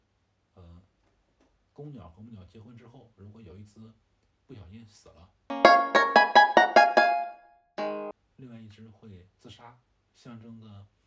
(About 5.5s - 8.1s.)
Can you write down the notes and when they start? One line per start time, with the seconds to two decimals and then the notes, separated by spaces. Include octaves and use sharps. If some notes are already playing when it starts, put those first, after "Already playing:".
Already playing: A#3 C#4
5.65 C#5 F5
5.95 A#4 C#5
6.16 G#5 B5
6.35 G#5 B5
6.57 F#5 A#5
6.76 F5 G#5
6.97 F5 G#5
7.78 D#3 G#3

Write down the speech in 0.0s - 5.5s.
呃，公鸟和母鸟结婚之后，如果有一只不小心死了，